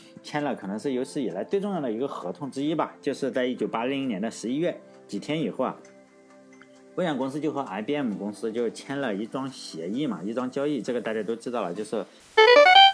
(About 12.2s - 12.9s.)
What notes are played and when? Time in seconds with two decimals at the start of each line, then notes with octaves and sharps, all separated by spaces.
12.38 A4
12.47 B4
12.56 D5
12.66 F#5
12.75 G5